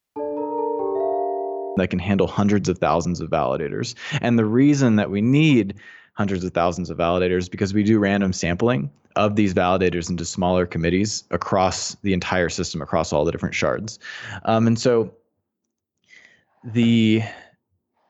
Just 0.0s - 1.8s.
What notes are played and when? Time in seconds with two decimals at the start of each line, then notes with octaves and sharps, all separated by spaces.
0.16 D4 A4 D5 A5
0.37 A#4 A#5
0.58 A4 A5
0.79 G4 G5
0.95 E5
1.00 F5